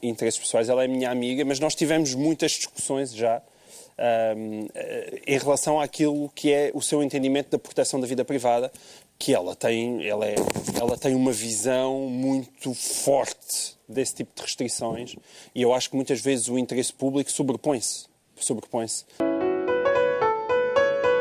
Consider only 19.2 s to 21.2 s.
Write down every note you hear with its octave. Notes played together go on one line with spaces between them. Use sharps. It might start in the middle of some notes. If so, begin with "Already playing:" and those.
Already playing: C#4 E4 B4
F#4
B4
C#5
B4
A4
B4
C#5
B4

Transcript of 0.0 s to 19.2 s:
interesses pessoais. Ela é minha amiga, mas nós tivemos muitas discussões já um, em relação àquilo que é o seu entendimento da proteção da vida privada, que ela tem, ela, é, ela tem uma visão muito forte desse tipo de restrições e eu acho que muitas vezes o interesse público sobrepõe-se sobrepõe-se